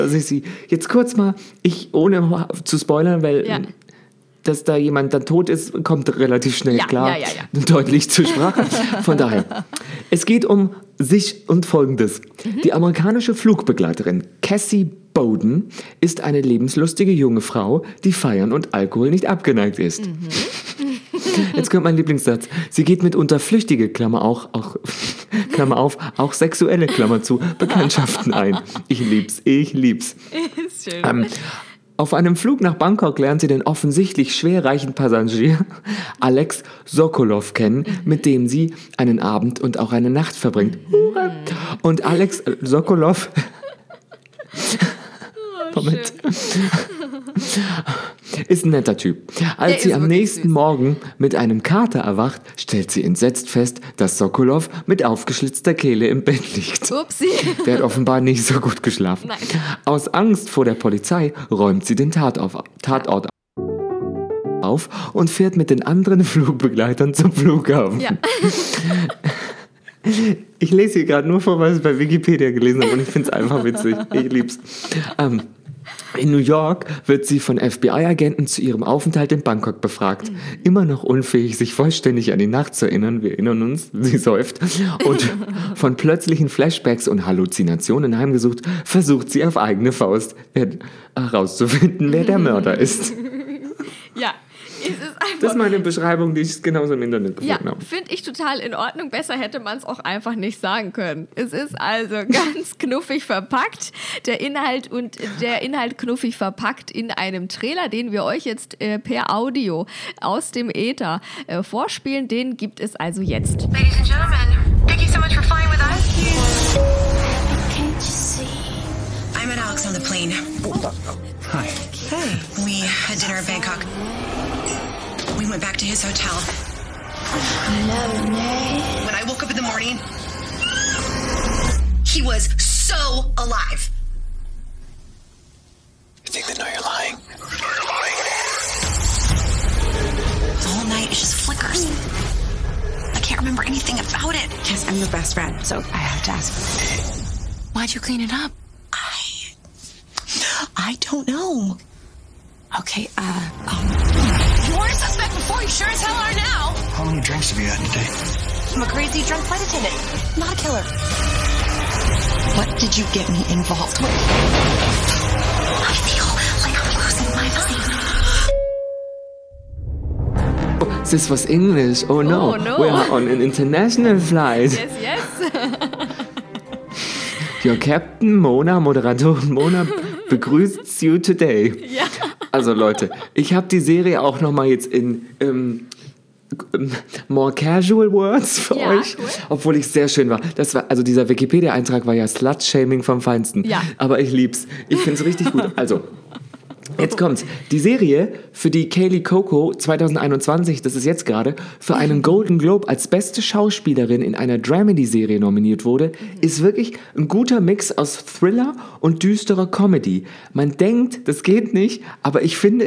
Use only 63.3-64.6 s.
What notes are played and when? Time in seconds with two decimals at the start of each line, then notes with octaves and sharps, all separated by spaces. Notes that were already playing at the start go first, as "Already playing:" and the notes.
63.57 F#2 E3 A3 F#4
63.68 A4
63.78 G4
63.90 F#4
64.00 F#2 E3 A3 F#4
64.15 G4
64.30 A4
64.44 D3 A3 G4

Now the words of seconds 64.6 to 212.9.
auf und fährt mit den anderen Flugbegleitern zum Flughafen. Ja. Ich lese hier gerade nur vor, was ich bei Wikipedia gelesen habe und ich finde es einfach witzig. Ich lieb's. Ähm, in New York wird sie von FBI-Agenten zu ihrem Aufenthalt in Bangkok befragt. Immer noch unfähig, sich vollständig an die Nacht zu erinnern, wir erinnern uns, sie säuft, und von plötzlichen Flashbacks und Halluzinationen heimgesucht, versucht sie auf eigene Faust herauszufinden, wer der Mörder ist. Ja. Das ist meine Beschreibung, die ich genauso im Internet Ja, gefunden habe. finde ich total in Ordnung. Besser hätte man es auch einfach nicht sagen können. Es ist also ganz knuffig verpackt. Der Inhalt und der Inhalt knuffig verpackt in einem Trailer, den wir euch jetzt äh, per Audio aus dem Äther äh, vorspielen. Den gibt es also jetzt. Ladies and gentlemen, thank you so much for flying with us. Can't you see? I met Alex on the plane. Hi. Hey. We had dinner in Bangkok. We went back to his hotel. When I woke up in the morning, he was so alive. You think they know you're lying? The whole night it just flickers. I can't remember anything about it. Yes, I'm your best friend, so I have to ask. Why'd you clean it up? I. I don't know. Okay, uh, You weren't a suspect before, you sure as hell are now. How many drinks have you had today? I'm a crazy drunk flight attendant, not a killer. What did you get me involved with? I feel like I'm losing my mind. This was English. Oh no. Oh, no. We are on an international flight. Yes, yes. Your Captain Mona, Moderatorin Mona, begrüßt you today. Ja. Also Leute, ich habe die Serie auch nochmal jetzt in ähm, ähm, more casual words für Ja, euch, cool. obwohl ich sehr schön war. Das war also dieser Wikipedia-Eintrag war ja Slut-Shaming vom Feinsten. Ja. Aber ich lieb's. Ich find's richtig gut. Also Jetzt kommt's. Die Serie, für die Kaylee Coco 2021, das ist jetzt gerade, für einen Golden Globe als beste Schauspielerin in einer Dramedy-Serie nominiert wurde, ist wirklich ein guter Mix aus Thriller und düsterer Comedy. Man denkt, das geht nicht, aber ich finde,